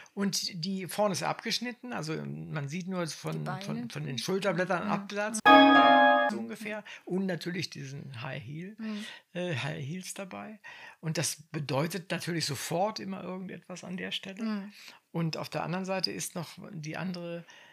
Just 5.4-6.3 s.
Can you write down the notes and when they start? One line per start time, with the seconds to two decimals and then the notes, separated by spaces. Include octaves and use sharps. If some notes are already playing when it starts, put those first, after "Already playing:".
5.46 B3 C#4 D#4 G#5 D#6 G#6
5.75 C4 D5 F5